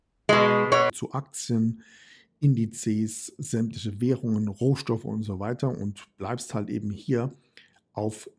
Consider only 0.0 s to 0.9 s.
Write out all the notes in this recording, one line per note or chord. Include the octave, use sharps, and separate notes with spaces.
B2 G#3
B2 C#5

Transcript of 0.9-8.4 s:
zu Aktien, Indizes, sämtliche Währungen, Rohstoffe und so weiter und bleibst halt eben hier auf